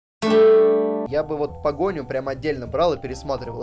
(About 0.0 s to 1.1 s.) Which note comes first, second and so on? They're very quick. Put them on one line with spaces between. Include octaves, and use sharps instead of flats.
A3 D4 G3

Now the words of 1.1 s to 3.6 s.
Я бы вот погоню прям отдельно брал и пересматривал.